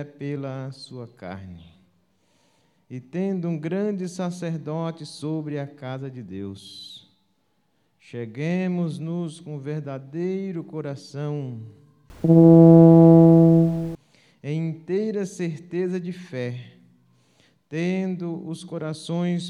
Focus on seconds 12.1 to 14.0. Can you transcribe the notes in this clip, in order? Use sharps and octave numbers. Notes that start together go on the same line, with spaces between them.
E3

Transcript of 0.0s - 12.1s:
pela sua carne. E tendo um grande sacerdote sobre a casa de Deus, cheguemos-nos com verdadeiro coração,